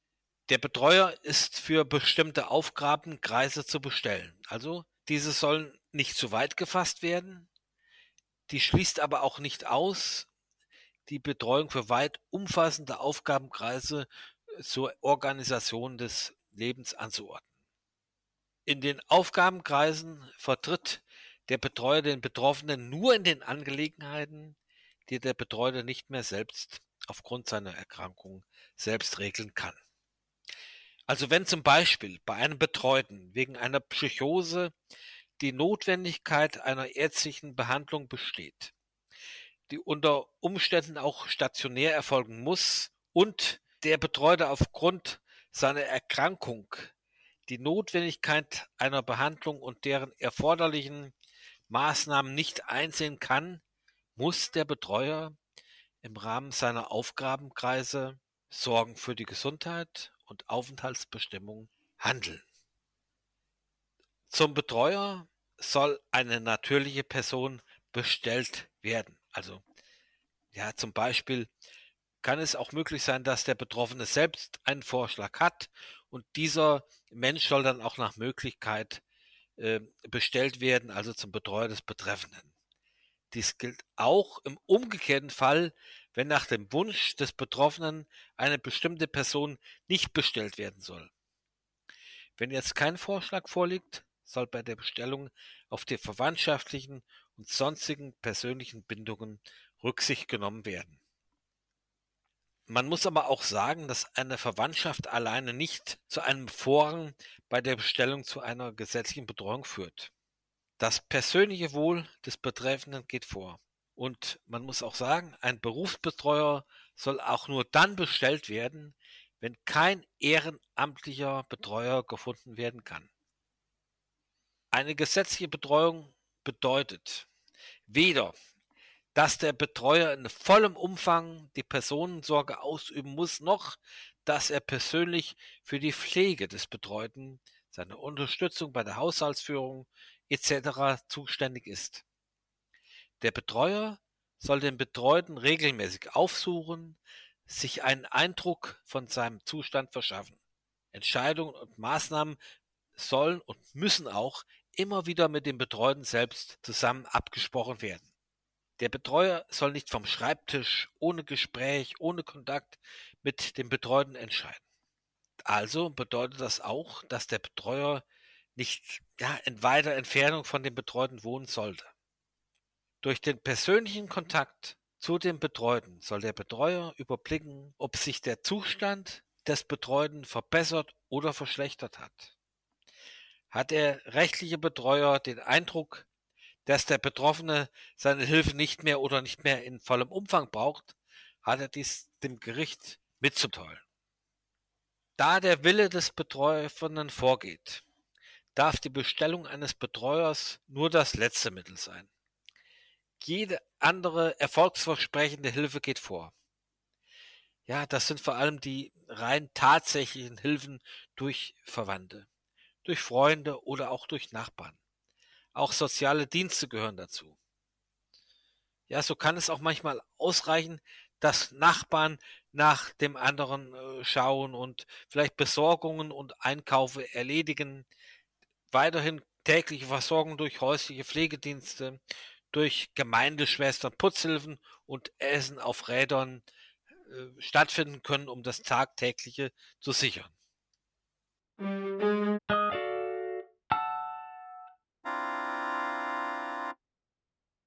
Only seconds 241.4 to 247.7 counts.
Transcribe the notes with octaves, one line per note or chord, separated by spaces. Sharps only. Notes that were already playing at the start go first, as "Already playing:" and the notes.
G3
G#3
G#3 D#5 D#6
F#4 A4 D5 F5
F#5 A5 E6
C4 D4 E4 F4 F5 A#5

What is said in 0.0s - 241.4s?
Der Betreuer ist für bestimmte Aufgabenkreise zu bestellen. Also diese sollen nicht zu weit gefasst werden. Die schließt aber auch nicht aus, die Betreuung für weit umfassende Aufgabenkreise zur Organisation des Lebens anzuordnen. In den Aufgabenkreisen vertritt der Betreuer den Betroffenen nur in den Angelegenheiten, die der Betreuer nicht mehr selbst aufgrund seiner Erkrankung selbst regeln kann. Also wenn zum Beispiel bei einem Betreuten wegen einer Psychose die Notwendigkeit einer ärztlichen Behandlung besteht, die unter Umständen auch stationär erfolgen muss und der Betreute aufgrund seiner Erkrankung die Notwendigkeit einer Behandlung und deren erforderlichen Maßnahmen nicht einsehen kann, muss der Betreuer im Rahmen seiner Aufgabenkreise Sorgen für die Gesundheit und Aufenthaltsbestimmung handeln. Zum Betreuer soll eine natürliche Person bestellt werden. Also ja, zum Beispiel kann es auch möglich sein, dass der Betroffene selbst einen Vorschlag hat und dieser Mensch soll dann auch nach Möglichkeit äh, bestellt werden, also zum Betreuer des Betreffenden. Dies gilt auch im umgekehrten Fall, wenn nach dem Wunsch des Betroffenen eine bestimmte Person nicht bestellt werden soll. Wenn jetzt kein Vorschlag vorliegt, soll bei der Bestellung auf die verwandtschaftlichen und sonstigen persönlichen Bindungen Rücksicht genommen werden. Man muss aber auch sagen, dass eine Verwandtschaft alleine nicht zu einem Vorrang bei der Bestellung zu einer gesetzlichen Betreuung führt. Das persönliche Wohl des Betreffenden geht vor. Und man muss auch sagen, ein Berufsbetreuer soll auch nur dann bestellt werden, wenn kein ehrenamtlicher Betreuer gefunden werden kann. Eine gesetzliche Betreuung bedeutet weder, dass der Betreuer in vollem Umfang die Personensorge ausüben muss, noch dass er persönlich für die Pflege des Betreuten, seine Unterstützung bei der Haushaltsführung etc. zuständig ist. Der Betreuer soll den Betreuten regelmäßig aufsuchen, sich einen Eindruck von seinem Zustand verschaffen. Entscheidungen und Maßnahmen sollen und müssen auch immer wieder mit dem Betreuten selbst zusammen abgesprochen werden. Der Betreuer soll nicht vom Schreibtisch, ohne Gespräch, ohne Kontakt mit dem Betreuten entscheiden. Also bedeutet das auch, dass der Betreuer nicht ja, in weiter Entfernung von dem Betreuten wohnen sollte. Durch den persönlichen Kontakt zu dem Betreuten soll der Betreuer überblicken, ob sich der Zustand des Betreuten verbessert oder verschlechtert hat. Hat der rechtliche Betreuer den Eindruck, dass der Betroffene seine Hilfe nicht mehr oder nicht mehr in vollem Umfang braucht, hat er dies dem Gericht mitzuteilen. Da der Wille des Betreffenden vorgeht, darf die Bestellung eines Betreuers nur das letzte Mittel sein. Jede andere erfolgsversprechende Hilfe geht vor. Ja, das sind vor allem die rein tatsächlichen Hilfen durch Verwandte, durch Freunde oder auch durch Nachbarn. Auch soziale Dienste gehören dazu. Ja, so kann es auch manchmal ausreichen, dass Nachbarn nach dem anderen äh, schauen und vielleicht Besorgungen und Einkaufe erledigen. Weiterhin tägliche Versorgung durch häusliche Pflegedienste, durch Gemeindeschwestern, Putzhilfen und Essen auf Rädern äh, stattfinden können, um das Tagtägliche zu sichern.